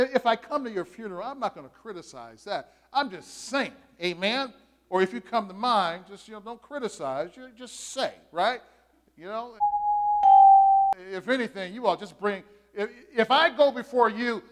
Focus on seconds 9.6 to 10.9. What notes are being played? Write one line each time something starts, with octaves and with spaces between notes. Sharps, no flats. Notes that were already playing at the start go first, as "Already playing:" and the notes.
Already playing: G#5
G5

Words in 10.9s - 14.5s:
if anything, you all just bring. If, if I go before you,